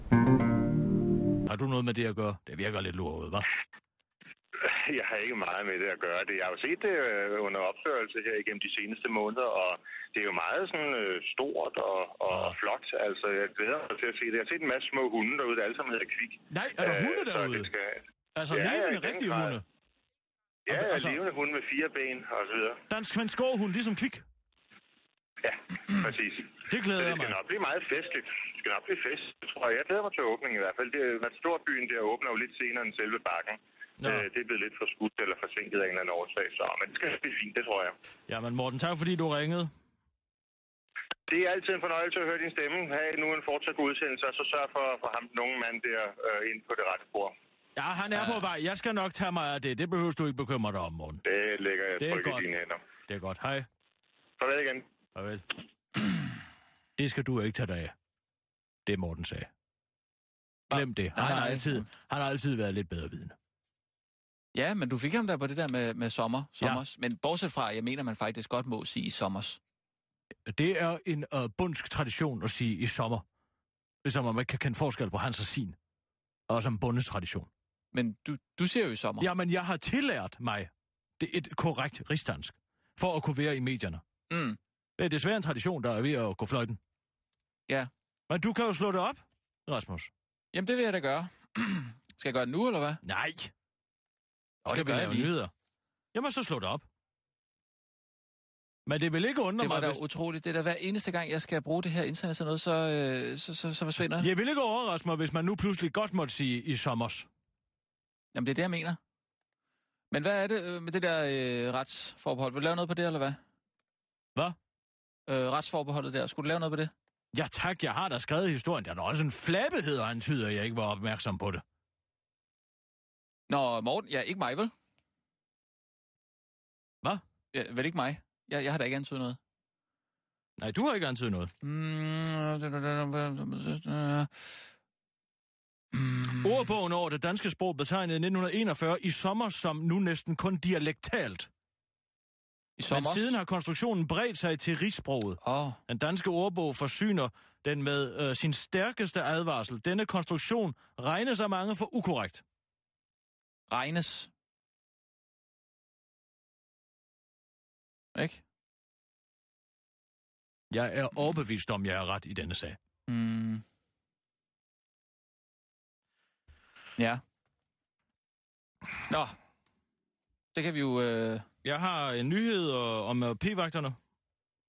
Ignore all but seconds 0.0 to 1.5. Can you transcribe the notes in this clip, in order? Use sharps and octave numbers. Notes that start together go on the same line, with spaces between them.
A#2 G3
C3 F4
A#2
D4
D#3
G3
F4
D4